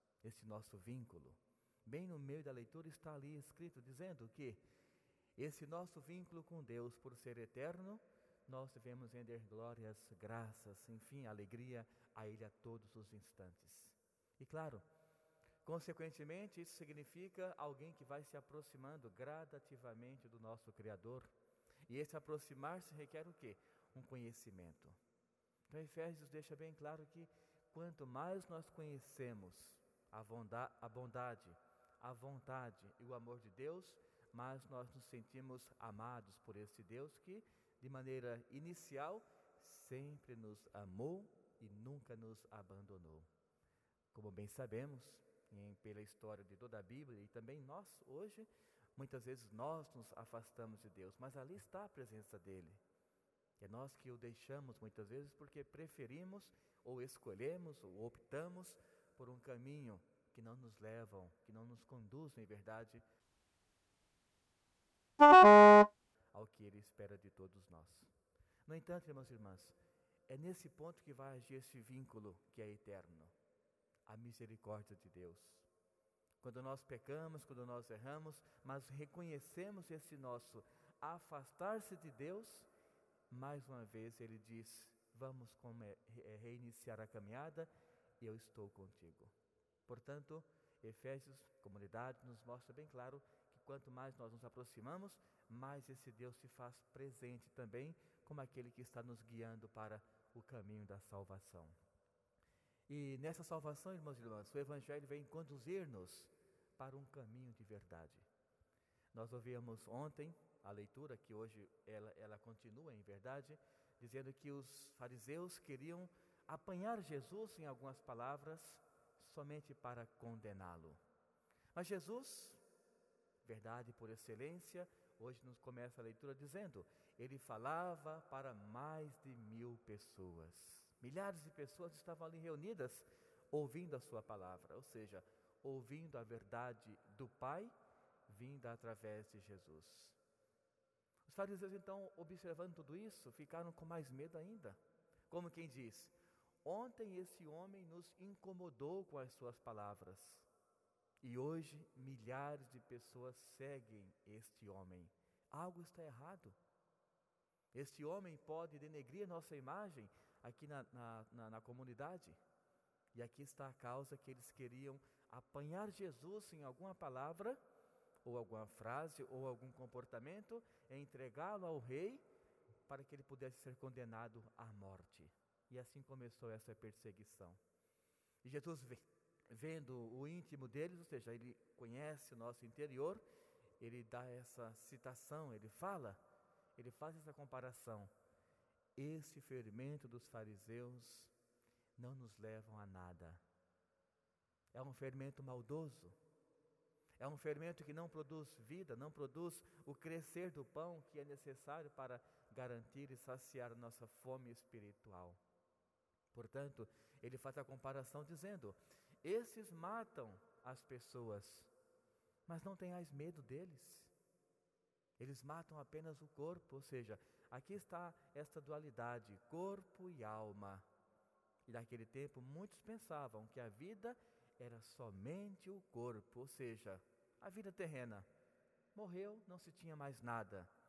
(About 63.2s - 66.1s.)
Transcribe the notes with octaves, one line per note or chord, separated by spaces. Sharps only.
D4
F#4
G#3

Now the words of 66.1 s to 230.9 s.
ao que ele espera de todos nós. No entanto, irmãos e irmãs, é nesse ponto que vai agir esse vínculo que é eterno a misericórdia de Deus. Quando nós pecamos, quando nós erramos, mas reconhecemos esse nosso afastar-se de Deus, mais uma vez ele diz: Vamos reiniciar a caminhada, eu estou contigo. Portanto, Efésios, comunidade, nos mostra bem claro que quanto mais nós nos aproximamos, mais esse Deus se faz presente também, como aquele que está nos guiando para o caminho da salvação. E nessa salvação, irmãos e irmãs, o Evangelho vem conduzir-nos para um caminho de verdade. Nós ouvimos ontem a leitura, que hoje ela, ela continua em verdade, dizendo que os fariseus queriam apanhar Jesus, em algumas palavras, somente para condená-lo. Mas Jesus, verdade por excelência, Hoje nos começa a leitura dizendo: ele falava para mais de mil pessoas. Milhares de pessoas estavam ali reunidas ouvindo a sua palavra, ou seja, ouvindo a verdade do Pai vinda através de Jesus. Os fariseus, então, observando tudo isso, ficaram com mais medo ainda. Como quem diz: Ontem esse homem nos incomodou com as suas palavras. E hoje milhares de pessoas seguem este homem. Algo está errado. Este homem pode denegrir nossa imagem aqui na, na, na, na comunidade. E aqui está a causa que eles queriam apanhar Jesus em alguma palavra, ou alguma frase, ou algum comportamento, e entregá-lo ao rei para que ele pudesse ser condenado à morte. E assim começou essa perseguição. E Jesus, vendo o íntimo deles, ou seja, ele conhece o nosso interior, ele dá essa citação, ele fala, ele faz essa comparação. Esse fermento dos fariseus não nos levam a nada. É um fermento maldoso. É um fermento que não produz vida, não produz o crescer do pão que é necessário para garantir e saciar nossa fome espiritual. Portanto, ele faz a comparação dizendo: esses matam as pessoas, mas não tenhais medo deles. Eles matam apenas o corpo, ou seja, aqui está esta dualidade, corpo e alma. E naquele tempo muitos pensavam que a vida era somente o corpo, ou seja, a vida terrena. Morreu, não se tinha mais nada,